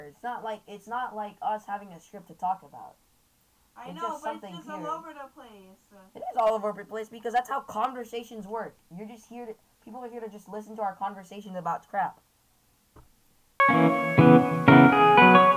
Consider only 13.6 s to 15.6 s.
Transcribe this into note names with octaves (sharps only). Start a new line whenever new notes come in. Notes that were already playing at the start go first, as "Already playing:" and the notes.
Already playing: C#5
E3 A#3 C#4
C#3 E3 B3
C#3 E3 B3 A#4
G#4
F#3 B3 B4
C#5